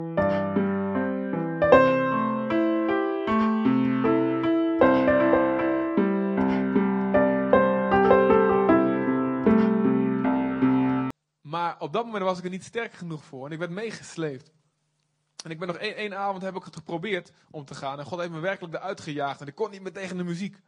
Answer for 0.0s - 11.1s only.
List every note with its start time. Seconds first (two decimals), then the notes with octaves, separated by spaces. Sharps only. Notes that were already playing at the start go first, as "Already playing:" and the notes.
Already playing: E3
0.17 G2 D5
0.56 G3
0.95 C4
1.33 E3
1.62 D5
1.72 C3 C5
2.11 A3
2.50 E4
2.88 G4
3.27 A3
3.65 C3
4.04 E4 A4
4.43 E4
4.81 C2 C5
5.07 D5
5.20 E4
5.33 C5
5.59 E4
5.97 G3
6.37 C2
6.76 G3
7.14 C2 D5
7.53 G3 C5
7.91 C2 G4
8.05 A4
8.11 C5
8.29 G3 A4
8.49 G4
8.68 C3 E4
9.07 C3
9.46 G3 A3
9.84 C3
10.24 C2
10.62 C3